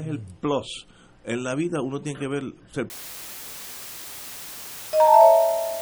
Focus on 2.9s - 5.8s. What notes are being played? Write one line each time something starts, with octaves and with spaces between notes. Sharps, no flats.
D#5
A#5
A5
E5
C#5